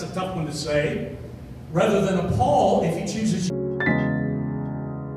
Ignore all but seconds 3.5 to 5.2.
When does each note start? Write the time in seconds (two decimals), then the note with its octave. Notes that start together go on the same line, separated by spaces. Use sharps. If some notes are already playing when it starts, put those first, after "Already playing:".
Already playing: D2 C#3 F#3 C#4
3.80 A6
3.86 E2 C#3 G#3 B6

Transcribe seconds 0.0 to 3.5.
a tough one to say. Rather than a Paul, if he chooses